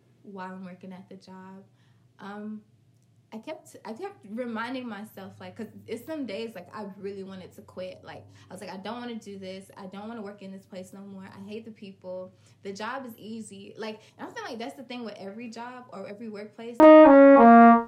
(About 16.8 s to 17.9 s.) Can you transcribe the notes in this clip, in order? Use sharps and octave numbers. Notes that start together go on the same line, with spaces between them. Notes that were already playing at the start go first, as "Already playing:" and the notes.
Already playing: D#4
C#4
A#3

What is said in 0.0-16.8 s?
while I'm working at the job, um, I kept I kept reminding myself like because it's some days like I really wanted to quit. Like I was like I don't want to do this. I don't want to work in this place no more. I hate the people. The job is easy. Like and I feel like that's the thing with every job or every workplace.